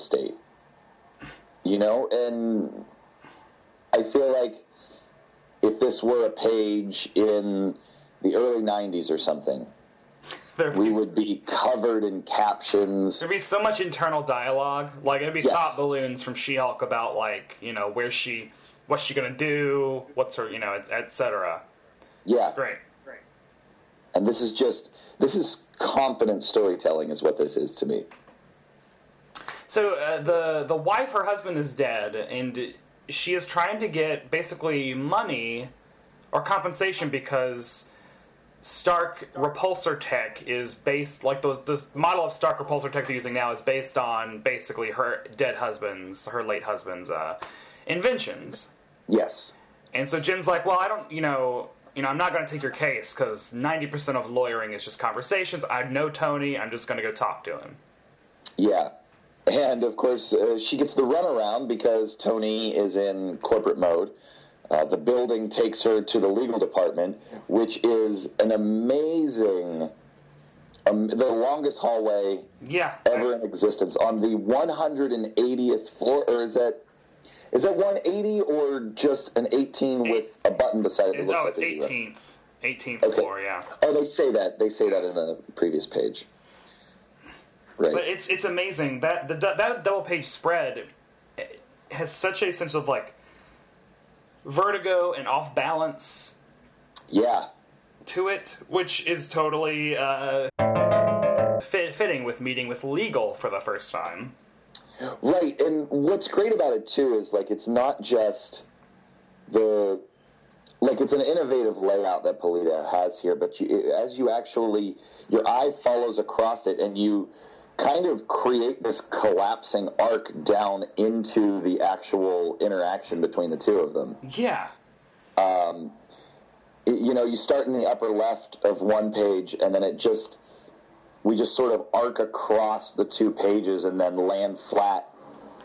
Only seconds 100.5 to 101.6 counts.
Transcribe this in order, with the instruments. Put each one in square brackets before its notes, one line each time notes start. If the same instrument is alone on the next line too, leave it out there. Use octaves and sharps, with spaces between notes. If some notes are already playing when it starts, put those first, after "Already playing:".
[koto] A2 [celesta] D5
[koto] F3 [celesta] D#5
[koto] G#3 [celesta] E5
[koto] G#3
[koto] F3 [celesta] D5
[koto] A2 [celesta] C#5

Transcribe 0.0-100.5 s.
state. You know, and I feel like if this were a page in the early 90s or something, There we would be covered in captions. There'd be so much internal dialogue. Like it'd be Yes. thought balloons from She-Hulk about like you know where she, what's she gonna do, what's her you know et, et cetera. Yeah. Great, great. And this is just this is confident storytelling is what this is to me. So uh, the the wife, her husband is dead, and she is trying to get basically money or compensation because Stark repulsor tech is based like the the model of Stark repulsor tech they're using now is based on basically her dead husband's her late husband's uh, inventions. Yes. And so Jen's like, well, I don't, you know, you know, I'm not going to take your case because 90% of lawyering is just conversations. I know Tony. I'm just going to go talk to him. Yeah. And of course, uh, she gets the runaround because Tony is in corporate mode. Uh, the building takes her to the legal department, which is an amazing, um, the longest hallway Yeah. ever in existence on the 180th floor, or is that is that 180 or just an 18 with a button beside it It's, oh, like it's 18th. 18th Okay. floor, yeah. Oh, they say that. They say that in the previous page. Right. But it's it's amazing that the that double page spread has such a sense of like vertigo and off balance yeah. to it, which is totally uh,